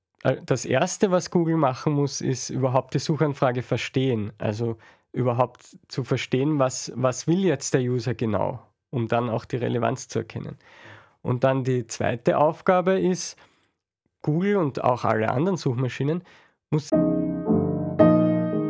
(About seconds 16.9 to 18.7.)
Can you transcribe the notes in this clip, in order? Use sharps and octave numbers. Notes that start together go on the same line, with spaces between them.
E2 C#3 F3 D#4 D#5
G2 D3 F3 A3
A#2 F3 A#3 D#4 D#5
D#3 G#3